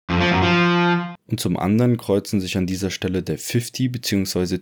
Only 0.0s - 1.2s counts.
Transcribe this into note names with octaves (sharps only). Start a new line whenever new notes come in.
F2
F3
F#2
F3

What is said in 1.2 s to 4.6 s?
Und zum anderen kreuzen sich an dieser Stelle der 50 bzw.